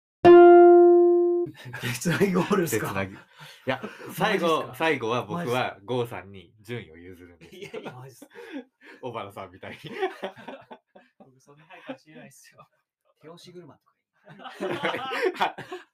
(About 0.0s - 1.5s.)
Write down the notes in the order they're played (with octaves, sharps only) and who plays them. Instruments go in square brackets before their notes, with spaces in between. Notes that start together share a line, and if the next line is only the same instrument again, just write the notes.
[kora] F4